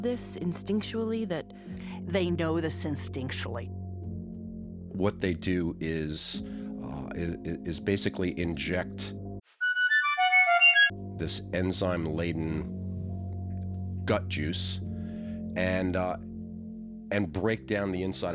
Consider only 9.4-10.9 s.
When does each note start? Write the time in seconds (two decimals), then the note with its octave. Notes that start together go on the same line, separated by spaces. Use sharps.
9.61 F#6
9.75 F#6
9.90 A6
10.03 D6
10.17 F#5
10.32 C#7
10.46 F5
10.61 F7
10.75 G#6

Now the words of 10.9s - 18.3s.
this enzyme laden gut juice and uh, and break down the inside